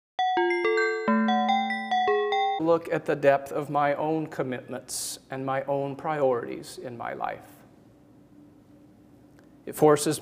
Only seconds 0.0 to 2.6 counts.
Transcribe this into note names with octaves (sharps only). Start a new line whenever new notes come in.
F#5
F4
C7
A4
G6
A3
F#5
G5
B6
F#5
G#4
G5